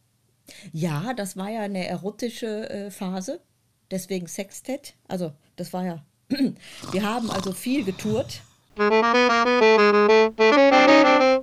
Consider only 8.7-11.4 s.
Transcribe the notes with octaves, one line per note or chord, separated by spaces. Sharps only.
G#3
A3
A#3
B3
A#3
B3
A3
G#3
G#3
A3
A3
D4
C#4
C4 D4
C#4 D#4
C4 D4
C4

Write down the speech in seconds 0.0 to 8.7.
Ja, das war ja eine erotische äh, Phase. Deswegen Sextett. Also, das war ja. Wir haben also viel getourt.